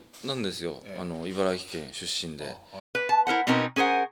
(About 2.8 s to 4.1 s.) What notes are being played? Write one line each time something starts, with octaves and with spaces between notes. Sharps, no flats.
B4
A5
E4 A#4 C5 F#5
B2 C4 C#4 D#4 A#4 B4
C#4 G#4 A#4 C5 F#5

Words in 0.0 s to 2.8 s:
なんですよ、えあの茨城県出身で、はい、